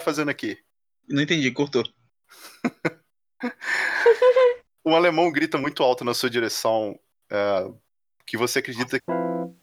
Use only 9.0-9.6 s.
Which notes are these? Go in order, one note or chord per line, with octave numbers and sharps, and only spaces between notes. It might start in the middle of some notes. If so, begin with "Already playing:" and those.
F3 C4 E4 B4 F5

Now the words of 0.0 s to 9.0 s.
fazendo aqui? Não entendi, cortou. Um alemão grita muito alto na sua direção, é, que você acredita